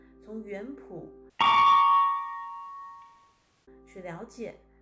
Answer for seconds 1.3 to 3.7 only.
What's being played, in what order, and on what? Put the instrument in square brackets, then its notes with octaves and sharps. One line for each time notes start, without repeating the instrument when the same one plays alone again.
[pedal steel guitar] A#5 C#6 D6